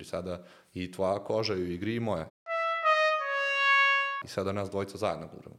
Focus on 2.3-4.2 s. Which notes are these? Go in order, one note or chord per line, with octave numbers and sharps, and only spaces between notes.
E5
D#5
C#5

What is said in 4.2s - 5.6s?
I sada nas dvojica zajedno guramo.